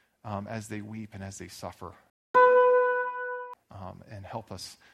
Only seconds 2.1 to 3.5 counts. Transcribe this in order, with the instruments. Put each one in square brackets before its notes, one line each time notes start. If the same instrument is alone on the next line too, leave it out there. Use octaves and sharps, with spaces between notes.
[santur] B4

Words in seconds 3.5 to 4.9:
Um, and help us